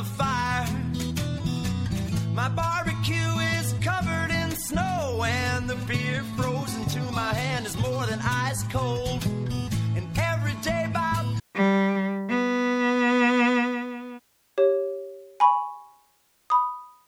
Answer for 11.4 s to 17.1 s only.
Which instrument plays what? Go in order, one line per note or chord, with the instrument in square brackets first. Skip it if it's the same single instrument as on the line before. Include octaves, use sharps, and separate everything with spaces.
[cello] G3
B3
[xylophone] G4 C#5
G#5 B5 C#6
B5 D#6